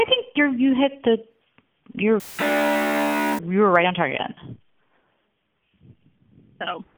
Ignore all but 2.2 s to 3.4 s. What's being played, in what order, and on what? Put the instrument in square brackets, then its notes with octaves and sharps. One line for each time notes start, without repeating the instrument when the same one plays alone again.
[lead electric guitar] A3 D4